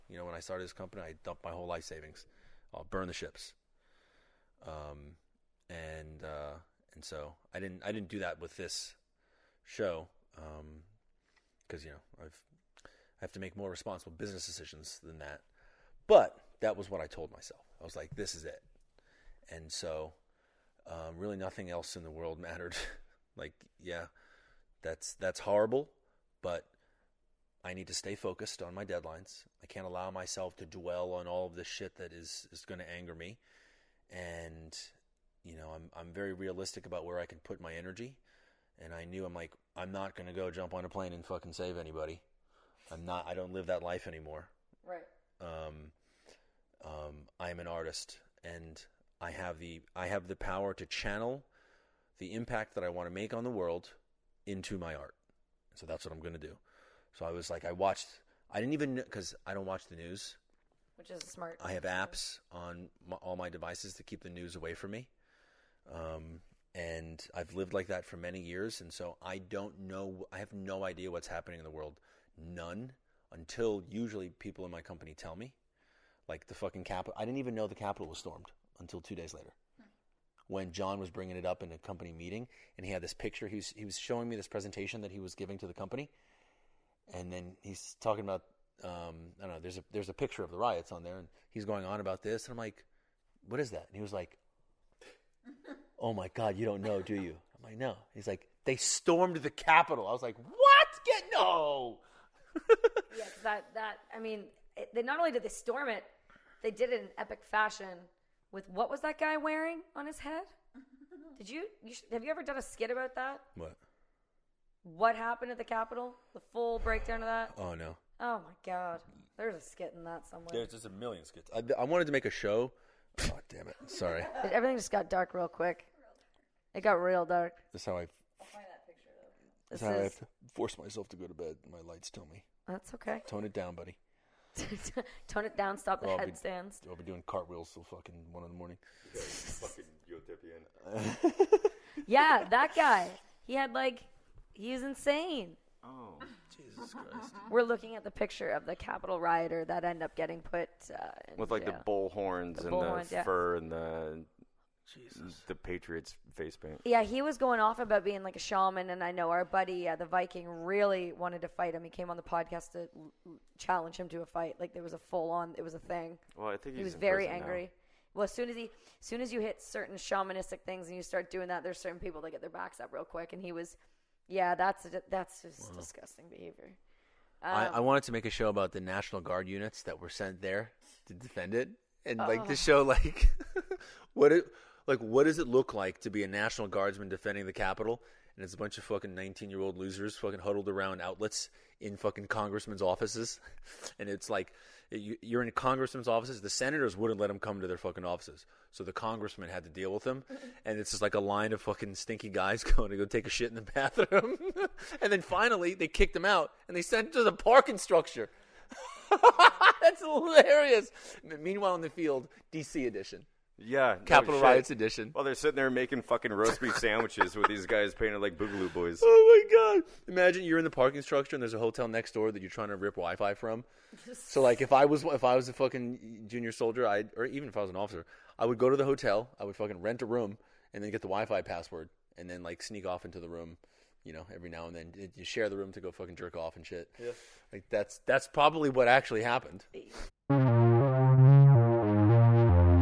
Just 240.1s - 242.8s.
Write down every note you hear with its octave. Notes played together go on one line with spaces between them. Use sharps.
C#3
C3
A#2
C#3
C3
C3
C#3
A#2
G#2
A#2
F2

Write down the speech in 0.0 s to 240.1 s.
You know, when I started this company, I dumped my whole life savings. I'll burn the ships. Um, and uh, and so I didn't I didn't do that with this show Um, because you know I've I have to make more responsible business decisions than that. But that was what I told myself. I was like, this is it. And so um, really nothing else in the world mattered. like, yeah, that's that's horrible, but I need to stay focused on my deadlines. I can't allow myself to dwell on all of this shit that is is going to anger me. And you know, I'm I'm very realistic about where I can put my energy. And I knew I'm like I'm not going to go jump on a plane and fucking save anybody. I'm not I don't live that life anymore. Right. Um um I'm an artist and I have the I have the power to channel the impact that I want to make on the world into my art. So that's what I'm going to do. So I was like, I watched. I didn't even because I don't watch the news. Which is smart. I have apps on my, all my devices to keep the news away from me. Um, and I've lived like that for many years, and so I don't know. I have no idea what's happening in the world. None until usually people in my company tell me. Like the fucking capital. I didn't even know the Capitol was stormed until two days later. When John was bringing it up in a company meeting, and he had this picture, he was he was showing me this presentation that he was giving to the company, and then he's talking about um, I don't know. There's a there's a picture of the riots on there, and he's going on about this, and I'm like, "What is that?" And he was like, "Oh my God, you don't know, do you?" I'm like, "No." He's like, "They stormed the Capitol." I was like, "What? Get no." Yeah, 'cause that that I mean, it, they not only did they storm it, they did it in epic fashion. With what was that guy wearing on his head? Did you, you sh- have you ever done a skit about that? What? What happened at the Capitol? The full breakdown of that? Oh no. Oh my god, there's a skit in that somewhere. There's just a million skits. I, I wanted to make a show. Oh damn it! Sorry. Everything just got dark real quick. It got real dark. That's how I. This That's how I have to force myself to go to bed. My lights tell me that's okay. tone it down, buddy. Tone it down. Stop the headstands. I'll be doing cartwheels till fucking one in the morning. fucking utopian. Yeah, that guy. He had like, he was insane. Oh, Jesus Christ. We're looking at the picture of the Capitol rioter that ended up getting put uh, in with like jail. the bull horns and bull the horns, yeah. fur and the Jesus. the Patriots face paint. Yeah, he was going off about being like a shaman, and I know our buddy, uh, the Viking, really wanted to fight him. He came on the podcast to l- l- challenge him to a fight. Like there was a full on, it was a thing. Well, I think He was in very prison now. angry. Well, as soon as he, as soon as you hit certain shamanistic things and you start doing that, there's certain people that get their backs up real quick. And he was, yeah, that's that's just disgusting behavior. I, I wanted to make a show about the National Guard units that were sent there to defend it, and like to show like what it like what does it look like to be a National Guardsman defending the Capitol, and it's a bunch of fucking nineteen year old losers fucking huddled around outlets in fucking congressmen's offices, and it's like you, you're in congressmen's offices. The senators wouldn't let them come to their fucking offices, so the congressman had to deal with them, and it's just like a line of fucking stinky guys going to go take a shit in the bathroom, and then finally they kicked them out and they sent them to the parking structure. That's hilarious. Meanwhile, in the field, DC edition. Yeah, no Capital shit. Riots edition. While they're sitting there making fucking roast beef sandwiches with these guys painted like Boogaloo Boys. Oh my god! Imagine you're in the parking structure and there's a hotel next door that you're trying to rip Wi-Fi from. So like, if I was if I was a fucking junior soldier, I or even if I was an officer, I would go to the hotel, I would fucking rent a room, and then get the Wi-Fi password, and then like sneak off into the room. You know, every now and then It- you share the room to go fucking jerk off and shit. Yeah, like that's that's probably what actually happened.